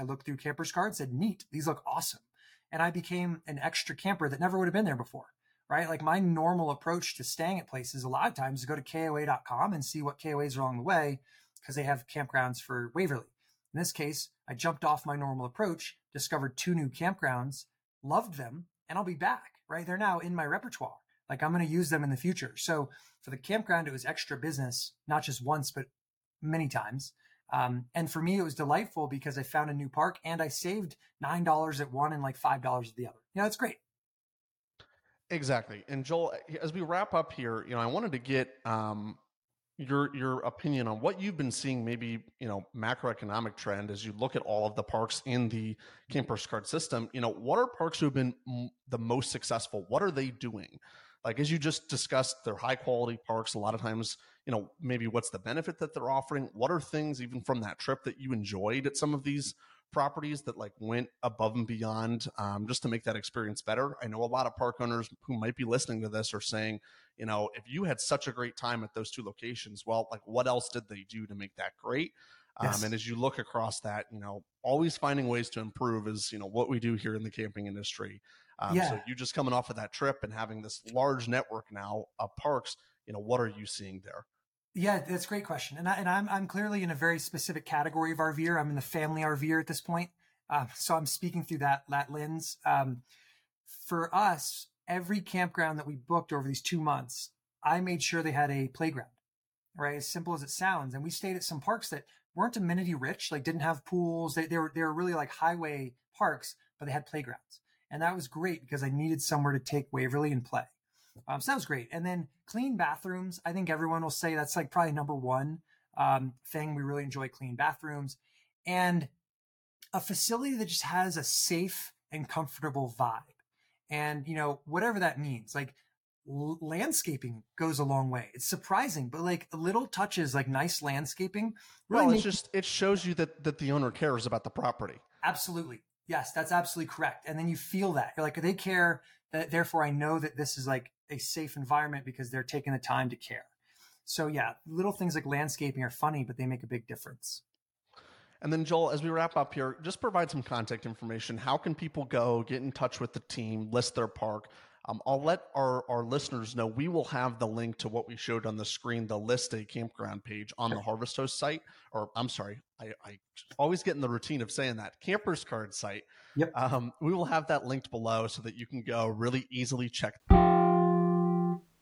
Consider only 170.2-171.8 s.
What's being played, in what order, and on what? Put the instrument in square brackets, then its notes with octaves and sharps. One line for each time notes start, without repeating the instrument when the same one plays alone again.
[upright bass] F3 [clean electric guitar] F4 G4